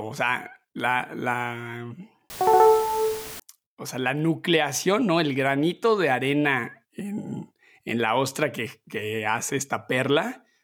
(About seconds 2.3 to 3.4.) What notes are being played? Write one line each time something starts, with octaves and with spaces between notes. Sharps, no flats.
F#4
A4
F#4
A4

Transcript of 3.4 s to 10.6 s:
o sea, la nucleación, ¿no? El granito de arena en, la ostra que, hace esta perla,